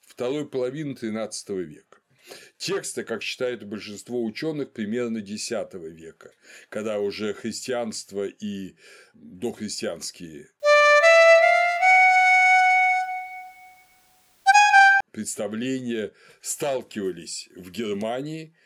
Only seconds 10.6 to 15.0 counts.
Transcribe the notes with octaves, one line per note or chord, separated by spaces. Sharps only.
D5
E5
F5
F#5
G5
G#5
G5